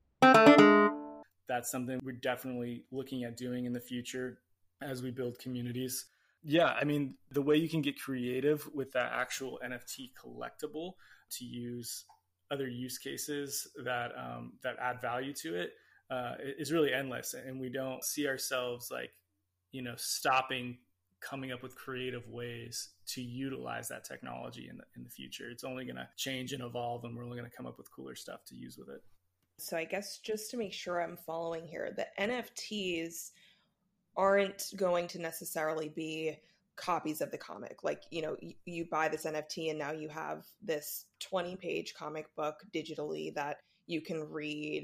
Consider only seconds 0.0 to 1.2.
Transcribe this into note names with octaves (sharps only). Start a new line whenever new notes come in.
C4
A3
D4
G#3